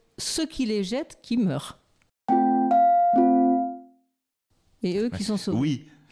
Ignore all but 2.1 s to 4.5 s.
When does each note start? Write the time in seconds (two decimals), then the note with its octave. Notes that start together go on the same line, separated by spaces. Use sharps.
2.29 A3 C4 F4 G5
2.71 F5
3.13 A3 C4 F4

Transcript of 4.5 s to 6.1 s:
Et eux qui sont sauvés. Oui,